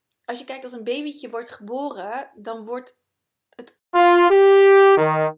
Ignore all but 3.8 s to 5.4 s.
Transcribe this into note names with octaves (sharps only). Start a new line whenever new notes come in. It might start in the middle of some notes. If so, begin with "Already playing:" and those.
F4
G4
D#3